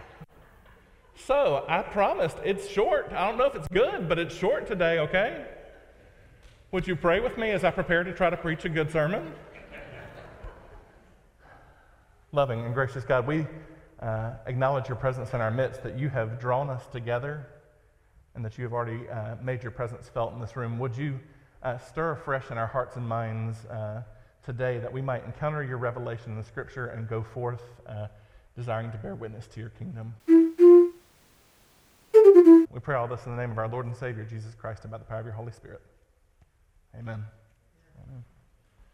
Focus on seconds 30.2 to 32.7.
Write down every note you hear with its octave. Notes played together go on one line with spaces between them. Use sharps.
E4
F4
A4
G4
F4
E4